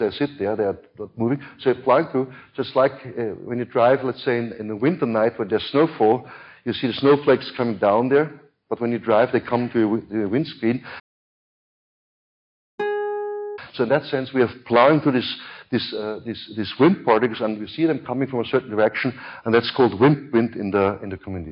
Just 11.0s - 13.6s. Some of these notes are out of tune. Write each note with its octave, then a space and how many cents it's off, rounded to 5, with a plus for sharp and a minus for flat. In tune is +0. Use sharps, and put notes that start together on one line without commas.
G#4 -5